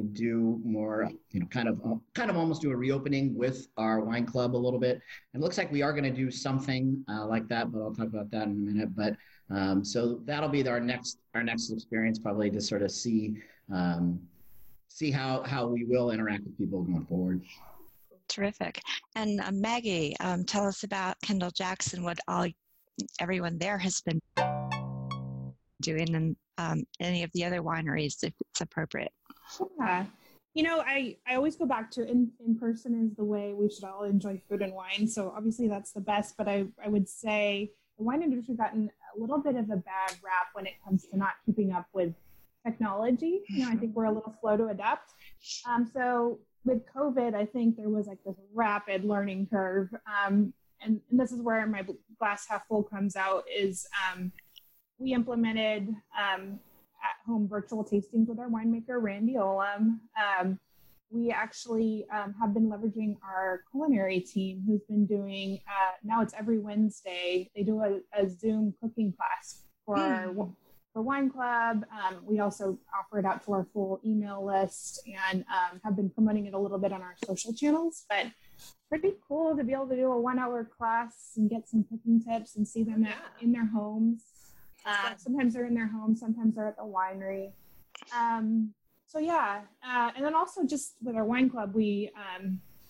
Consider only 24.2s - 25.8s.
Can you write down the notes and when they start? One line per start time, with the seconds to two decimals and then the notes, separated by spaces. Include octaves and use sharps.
24.37 C2 C5 D5 F#5 A5 A#5
24.71 A5 C#6
25.11 C#6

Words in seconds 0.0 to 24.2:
do more, you know, kind of kind of almost do a reopening with our wine club a little bit. It looks like we are going to do something uh, like that, but I'll talk about that in a minute. But um, so that'll be our next our next experience, probably to sort of see um, see how how we will interact with people going forward. Terrific. And uh, Maggie, um, tell us about Kendall Jackson. What all everyone there has been